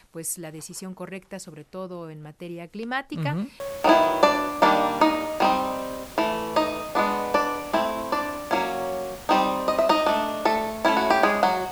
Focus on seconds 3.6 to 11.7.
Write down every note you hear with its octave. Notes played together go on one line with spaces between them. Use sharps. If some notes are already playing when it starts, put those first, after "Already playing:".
Already playing: C#5
D#3 F#3 B3 E4
D4 D5
D#3 G3 A#3 D4
D#4 D#5
G3 C4 D#4
E3 A3
D#4 D#5
G#3 B3 D4
D4 D5
A3 C4 E4
D4 D5
F#3 A#3 C#4
G3 C4 D#4
D#5
E5
D#4 D#5
A3 D4
A3 A4
A3 C#4 E4
F#4
G4
G#3 G#4
F#3 F#4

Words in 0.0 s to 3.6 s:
pues la decisión correcta, sobre todo en materia climática.